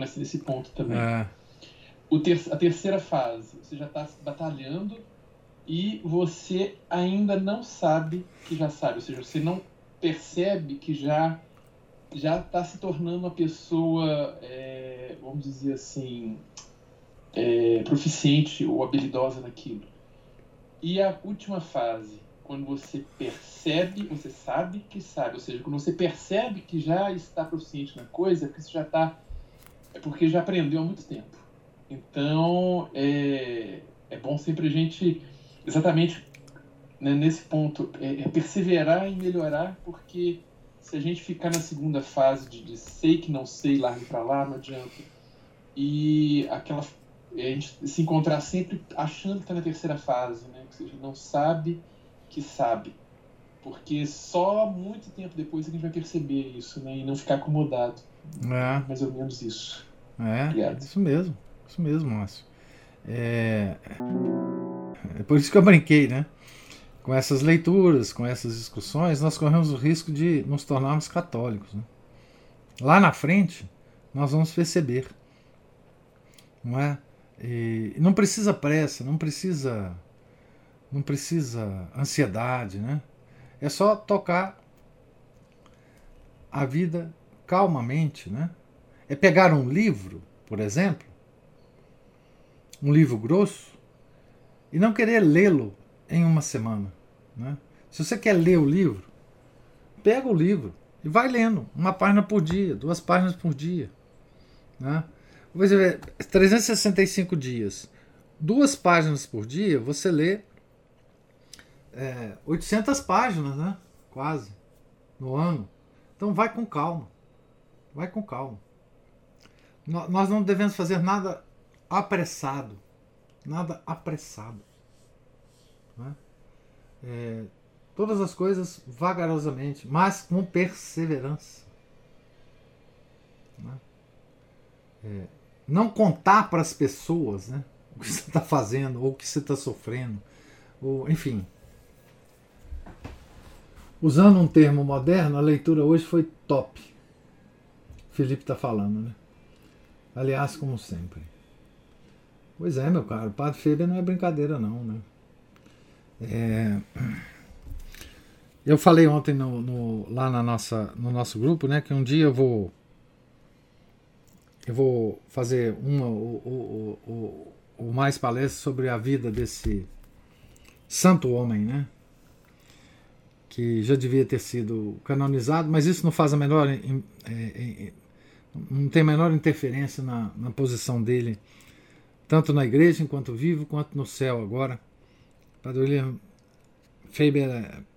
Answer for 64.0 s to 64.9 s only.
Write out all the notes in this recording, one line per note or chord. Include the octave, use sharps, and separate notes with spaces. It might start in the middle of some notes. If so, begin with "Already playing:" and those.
Already playing: B2
C3 F#3
E4